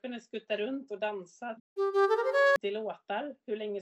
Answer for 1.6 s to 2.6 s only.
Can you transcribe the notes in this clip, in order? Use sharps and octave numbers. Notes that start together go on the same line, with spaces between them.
G4
G4
A4
A#4
C5
C#5